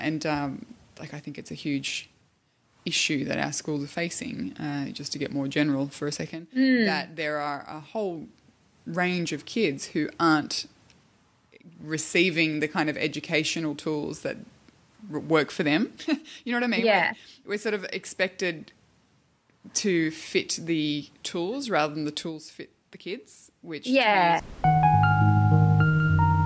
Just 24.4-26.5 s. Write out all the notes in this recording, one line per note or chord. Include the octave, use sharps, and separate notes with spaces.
D#3 F#5
G#5
G#2
F6
G#2
D#3
D#3 F6
F6
F#2
A#5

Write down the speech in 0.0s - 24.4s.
And um, like I think it's a huge issue that our schools are facing. Uh, just to get more general for a second, that there are a whole range of kids who aren't receiving the kind of educational tools that work for them. you know what I mean? Yeah. We're, we're sort of expected to fit the tools rather than the tools fit the kids, which Yeah.